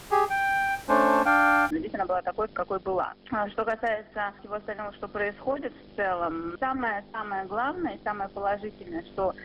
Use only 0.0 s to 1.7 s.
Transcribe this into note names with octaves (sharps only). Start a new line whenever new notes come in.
G4 G#4
G5
A3 C#4 D4 C5
D4 F5 G5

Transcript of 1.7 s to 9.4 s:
Но здесь она была такой, какой была. А что касается всего остального, что происходит в целом, самое-самое главное и самое положительное, что